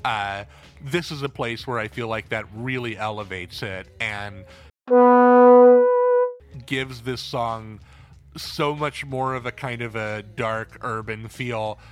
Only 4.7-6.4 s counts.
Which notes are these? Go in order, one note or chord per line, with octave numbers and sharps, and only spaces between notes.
B3 B4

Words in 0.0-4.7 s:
Uh, this is a place where I feel like that really elevates it and